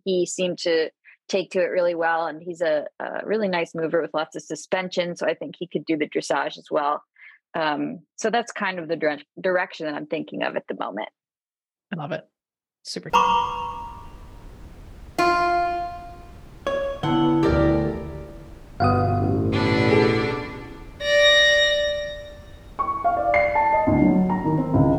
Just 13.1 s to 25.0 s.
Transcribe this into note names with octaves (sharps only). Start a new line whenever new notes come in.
B4 A#5 B5 C#6 D6
F4
C#5
D3 B3 E4 F#5
D2 E3 G4 A#4 D5
G1 B2 F5 F#5 D#6
A1
B2 D3 D4
G#4
D5 A#6
C#6
F5
D5
C7
A5
D#5
D2
F#3
A#5
D#3
C4
C#2